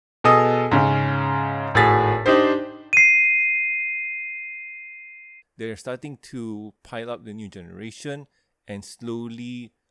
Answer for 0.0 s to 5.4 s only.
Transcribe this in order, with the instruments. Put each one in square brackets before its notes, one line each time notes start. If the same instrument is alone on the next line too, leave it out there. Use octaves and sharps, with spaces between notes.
[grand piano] B2 G#4 A4 D#5 D#6
G#2 C#3 C#4
G#1 A2 F#4 G#4 A6 B6
D4 D#4 G4 C5
[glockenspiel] C7 D#7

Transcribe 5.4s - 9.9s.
they're starting to pile up the new generation and slowly